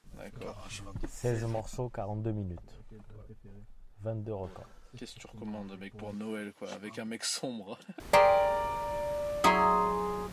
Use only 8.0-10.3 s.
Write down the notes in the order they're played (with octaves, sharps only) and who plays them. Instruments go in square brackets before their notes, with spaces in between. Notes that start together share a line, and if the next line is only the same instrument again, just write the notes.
[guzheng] G4 G#4 C5 [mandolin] A#4 [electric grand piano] D5
[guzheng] F#3 E4 [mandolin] G#4 A#5 C6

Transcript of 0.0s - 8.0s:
D'accord. Ah, H22. 16 morceaux, 42 minutes. Quel est ton préféré 22 records. Qu'est-ce que tu recommandes, mec, pour Noël, quoi Avec un mec sombre?